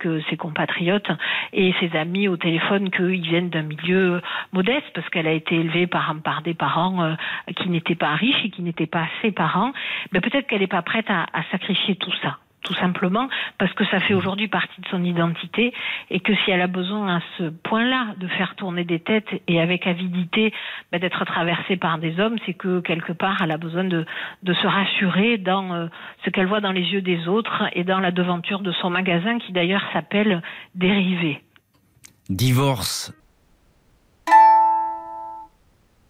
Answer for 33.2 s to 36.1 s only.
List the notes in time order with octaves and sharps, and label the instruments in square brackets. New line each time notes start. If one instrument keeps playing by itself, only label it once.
[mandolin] E4 A5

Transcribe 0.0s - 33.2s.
euh, ses compatriotes et ses amis au téléphone qu'ils viennent d'un milieu modeste, parce qu'elle a été élevée par, par des parents euh, qui n'étaient pas riches et qui n'étaient pas ses parents, bah, peut-être qu'elle n'est pas prête à, à sacrifier tout ça tout simplement parce que ça fait aujourd'hui partie de son identité et que si elle a besoin à ce point-là de faire tourner des têtes et avec avidité bah, d'être traversée par des hommes, c'est que quelque part elle a besoin de, de se rassurer dans euh, ce qu'elle voit dans les yeux des autres et dans la devanture de son magasin qui d'ailleurs s'appelle Dérivé. Divorce